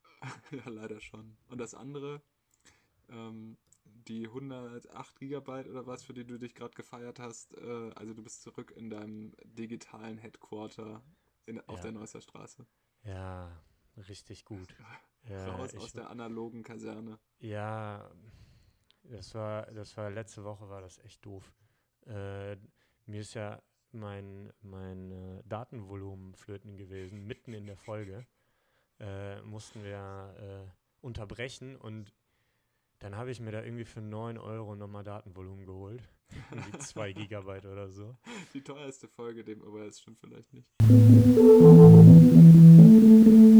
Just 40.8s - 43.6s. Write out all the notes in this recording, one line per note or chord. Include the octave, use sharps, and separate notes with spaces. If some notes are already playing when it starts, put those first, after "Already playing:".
Already playing: A2
B3
B3
A4
E3
A2
B3
E3
E3
A3
A3
A3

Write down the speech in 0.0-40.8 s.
ja, leider schon. Und das andere, ähm, die 108 Gigabyte oder was, für die du dich gerade gefeiert hast. Äh, also du bist zurück in deinem digitalen Headquarter in, auf der Neusser Straße. Ja, richtig gut. Raus aus der analogen Kaserne. Ja, das war, das war letzte Woche war das echt doof. Äh, mir ist ja mein, mein äh, Datenvolumen flöten gewesen, mitten in der Folge. Äh, mussten wir äh, unterbrechen und dann habe ich mir da irgendwie für 9 Euro nochmal Datenvolumen geholt. Irgendwie 2 Gigabyte oder so. Die teuerste Folge, dem aber es stimmt vielleicht nicht.